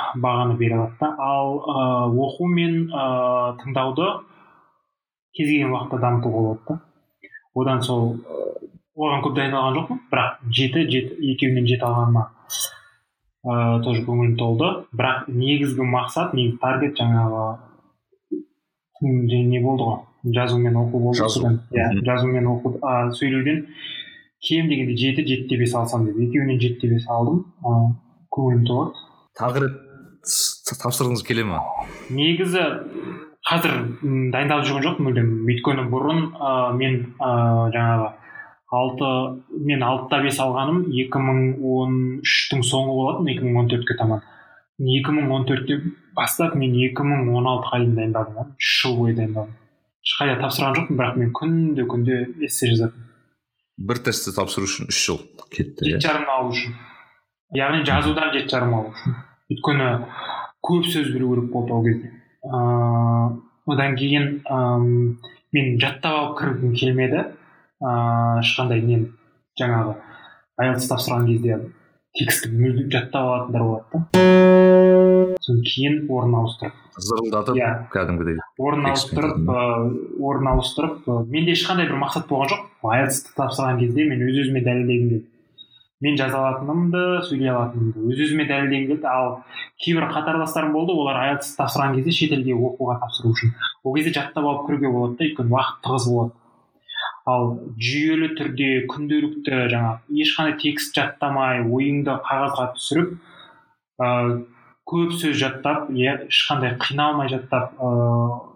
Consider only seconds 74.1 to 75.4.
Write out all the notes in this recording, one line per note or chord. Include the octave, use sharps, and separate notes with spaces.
F#3